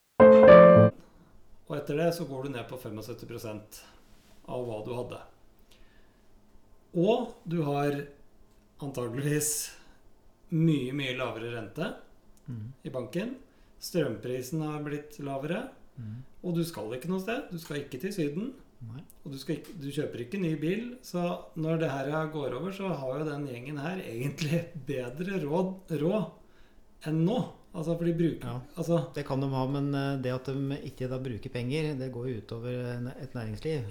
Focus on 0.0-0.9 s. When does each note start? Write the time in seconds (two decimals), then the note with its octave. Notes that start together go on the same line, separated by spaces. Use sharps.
0.20 A3 C5
0.43 C5
0.47 F3 D5
0.76 A2